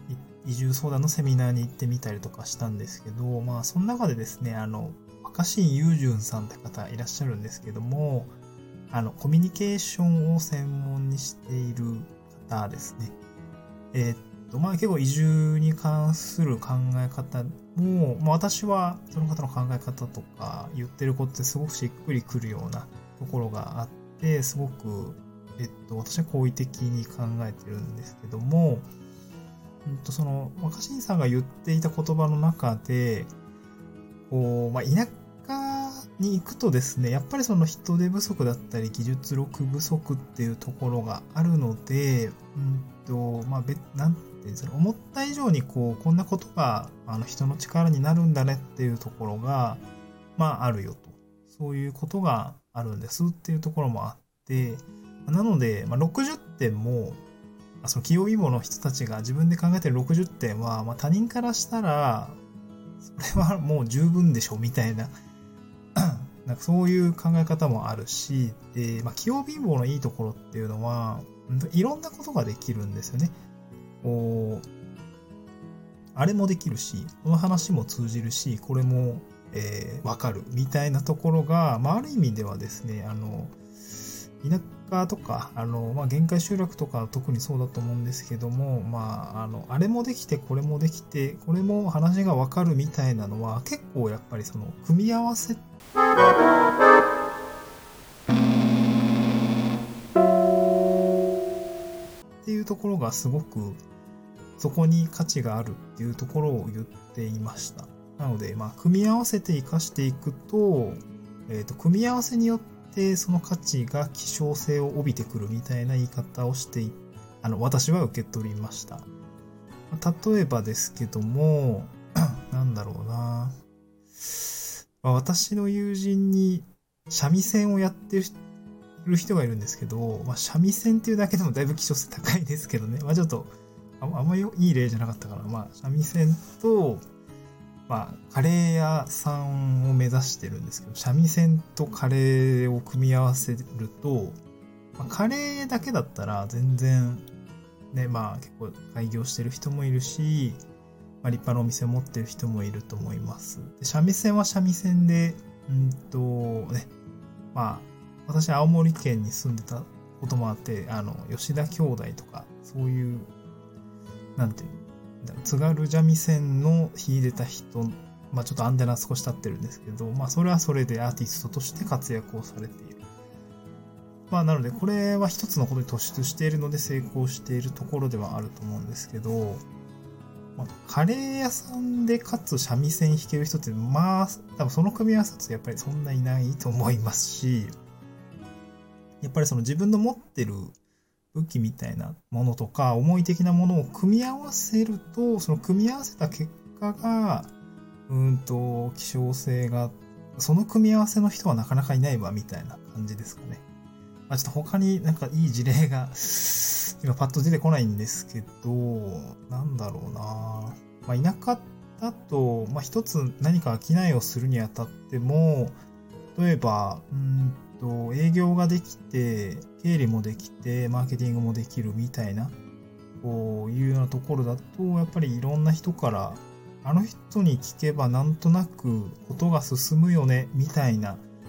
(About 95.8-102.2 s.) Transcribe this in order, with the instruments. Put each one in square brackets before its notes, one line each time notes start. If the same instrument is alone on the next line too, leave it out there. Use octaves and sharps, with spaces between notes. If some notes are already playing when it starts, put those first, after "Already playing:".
[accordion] C4 G#4 A4
A#2 F#3 F#4 B4 C#6 G6
B2 D#3 E4 A#4
C4 D#4 G#4 A4 C5 D5
[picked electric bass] B2 A3 A#3 C4
[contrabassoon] F#3 [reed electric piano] F4 E5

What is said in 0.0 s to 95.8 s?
移住相談のセミナーに行ってみたりとかしたんですけど、まあその中でですね、あの、若新雄純さんって方いらっしゃるんですけども、あの、コミュニケーションを専門にしている方ですね。えー、まあ結構移住に関する考え方も、まあ私はその方の考え方とか言ってることってすごくしっくりくるようなところがあって、すごく、えっと、私は好意的に考えてるんですけども、うんと、その、若新さんが言っていた言葉の中で、こう、まあ、田舎に行くとですね、やっぱりその人手不足だったり技術力不足っていうところがあるので、うんと、まあ、べ、なんていうんですかね、思った以上にこう、こんなことが、あの、人の力になるんだねっていうところが、まあ、あるよと。そういうことがあるんですっていうところもあって、なので、まあ、60点も、あその器用貧乏の人たちが自分で考えてる60点は、まあ、他人からしたら、それはもう十分でしょみたいななんかそういう考え方もあるし、で、まあ、器用貧乏のいいところっていうのは、いろんなことができるんですよね。こう、あれもできるし、この話も通じるし、これも、えーわかるみたいなところが、まあ、ある意味ではですね、あの、田舎とか、あの、まあ、限界集落とか特にそうだと思うんですけども、まあ、あの、あれもできて、これもできて、これも話がわかるみたいなのは、結構やっぱりその、組み合わせっ